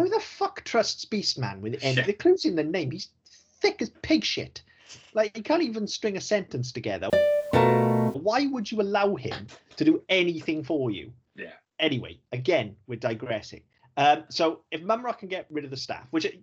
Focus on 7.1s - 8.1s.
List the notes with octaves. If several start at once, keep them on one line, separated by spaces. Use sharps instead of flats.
D5
B2 A3 F4 A#4 A5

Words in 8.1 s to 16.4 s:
Why would you allow him to do anything for you? Yeah. Anyway, again, we're digressing. Um, so if Mumm-Ra can get rid of the staff, which